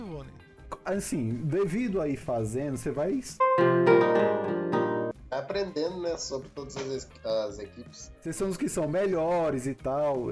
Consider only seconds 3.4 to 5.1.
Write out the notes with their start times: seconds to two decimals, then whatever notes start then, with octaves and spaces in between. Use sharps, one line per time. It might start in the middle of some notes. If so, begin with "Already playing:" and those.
Already playing: C5
3.58 C3 F3
3.86 A#2 G3 A#4
4.01 D#4
4.15 G#2 G3 D4
4.44 G2 F3
4.72 A#2 G3 D#4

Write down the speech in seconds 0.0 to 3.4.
Ivone? Assim, devido a ir fazendo, você Vai